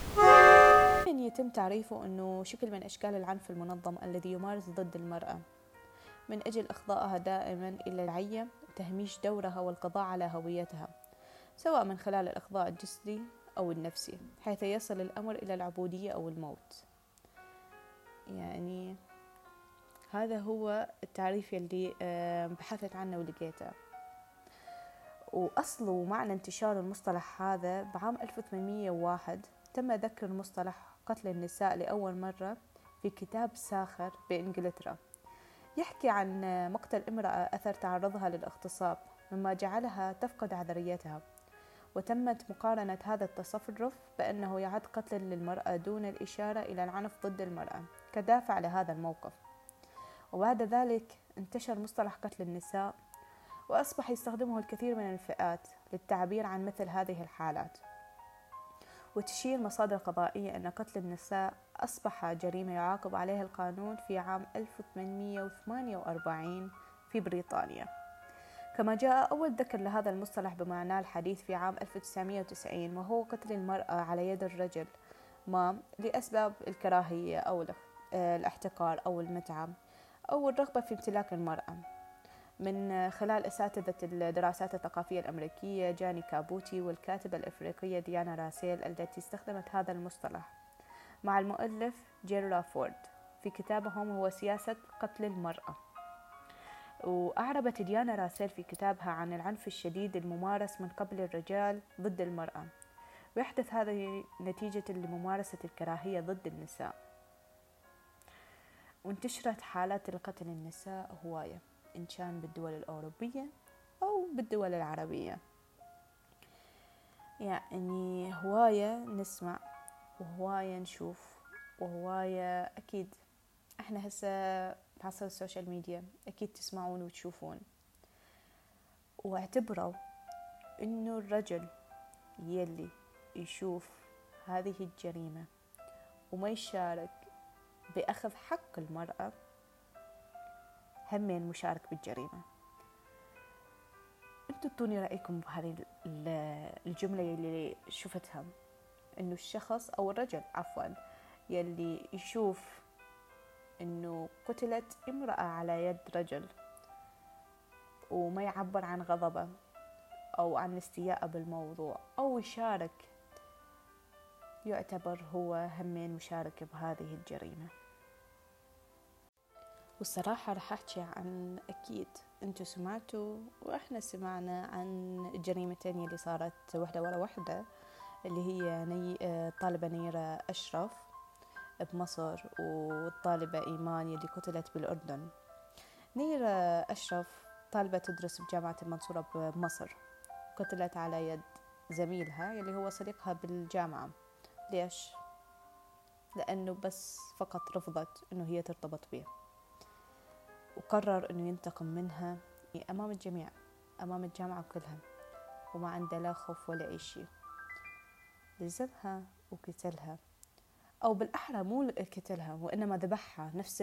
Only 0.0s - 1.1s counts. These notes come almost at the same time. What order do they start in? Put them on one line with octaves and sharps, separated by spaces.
G#4 F#4 C5 D5